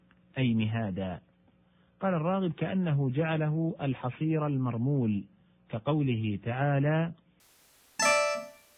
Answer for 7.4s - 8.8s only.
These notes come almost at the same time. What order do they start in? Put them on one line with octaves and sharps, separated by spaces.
A5 E5 D5